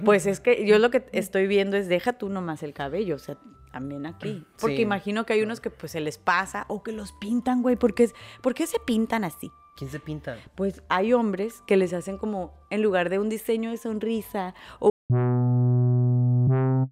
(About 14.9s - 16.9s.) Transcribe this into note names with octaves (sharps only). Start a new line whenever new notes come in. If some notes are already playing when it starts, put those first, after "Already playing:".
B2
C3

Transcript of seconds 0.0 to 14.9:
pues es que yo lo que estoy viendo es deja tú nomás el cabello, o sea, también aquí. Porque Sí. imagino que hay unos que pues se les pasa o que los pintan, güey. ¿Por qué, es- ¿Por qué se pintan así? ¿Quién se pinta? Pues hay hombres que les hacen como, en lugar de un diseño de sonrisa o